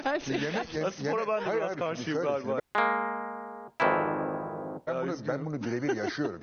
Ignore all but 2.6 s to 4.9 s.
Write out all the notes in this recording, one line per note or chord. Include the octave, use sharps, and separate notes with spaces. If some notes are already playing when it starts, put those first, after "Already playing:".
G#3 A#3
G#1 F2 D#3 E3 E4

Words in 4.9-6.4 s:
ya, Ben bunu, üzgünüm. ben bunu birebir yaşıyorum.